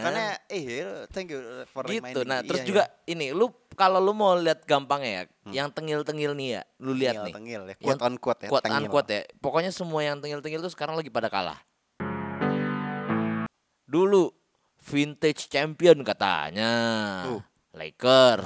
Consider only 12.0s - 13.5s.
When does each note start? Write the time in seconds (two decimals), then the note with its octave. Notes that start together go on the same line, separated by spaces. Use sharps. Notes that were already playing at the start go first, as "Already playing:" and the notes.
Already playing: F#2 C#3 F3 G#3
12.41 D3 G3 B3
13.09 A2 E3 A3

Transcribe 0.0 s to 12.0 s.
Makanya eh thank you for gitu. reminding Nah, terus Iya, juga iya. ini lu kalau lu mau lihat gampangnya ya, yang tengil-tengil nih ya, lu lihat Tengil, nih. tengil ya, quote on quote ya, Quote tengil. unquote ya. Pokoknya semua yang tengil-tengil tuh sekarang lagi pada kalah.